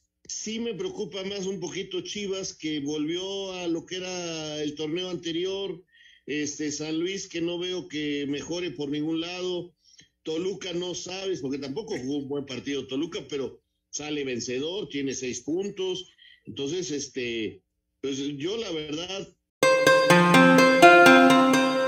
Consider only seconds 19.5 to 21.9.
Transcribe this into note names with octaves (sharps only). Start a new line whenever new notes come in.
C5
C5
F3
C4
C5
F4
C4
C4
C5